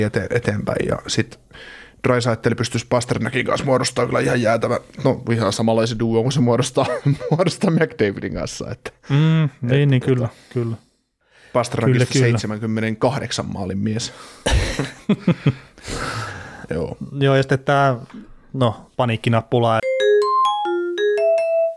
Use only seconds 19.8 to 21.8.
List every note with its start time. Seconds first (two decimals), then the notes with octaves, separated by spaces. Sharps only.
19.83 C5
20.00 G#4
20.22 C6
20.45 G#5
20.65 F4
20.98 G#4
21.18 E5
21.38 E5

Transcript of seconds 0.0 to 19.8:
eteen, eteenpäin ja sitten Drysaitteli pystyisi Pasternakin kanssa muodostaa kyllä ihan jäätävä, no ihan samanlaisen duo, kun se muodostaa, muodostaa McDavidin kanssa. Että. Mm, niin, niin kyllä, kyllä. Pasternakista Kyllä, kyllä. 78 maalin mies. Joo. Joo, ja sitten tämä no, paniikkinappula,